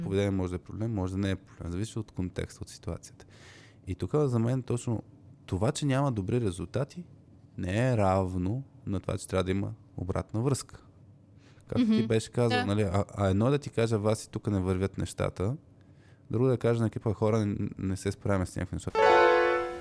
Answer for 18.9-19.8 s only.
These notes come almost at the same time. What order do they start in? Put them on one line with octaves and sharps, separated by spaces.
A4 C#5 B4 F#5 F4